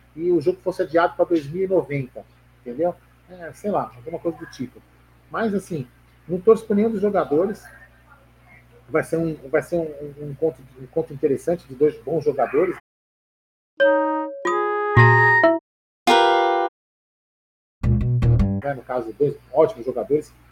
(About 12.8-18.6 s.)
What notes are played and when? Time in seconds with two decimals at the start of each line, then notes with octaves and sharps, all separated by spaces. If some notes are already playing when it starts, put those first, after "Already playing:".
13.80 D#4 C#5
14.45 F4 G#4 D#6
14.97 A#2 F#4 A5 A#5
15.44 E4 E5
16.07 F4 G4 A#4 B4
17.83 C#2 A#2
18.01 B2
18.22 D#1 A#2
18.39 G2